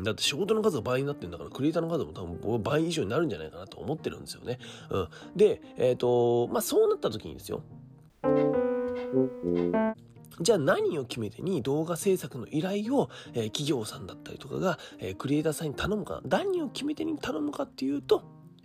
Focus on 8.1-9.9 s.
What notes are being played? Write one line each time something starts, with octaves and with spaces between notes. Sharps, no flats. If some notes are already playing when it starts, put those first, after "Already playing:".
D3 C4
B3
C3
F2
A3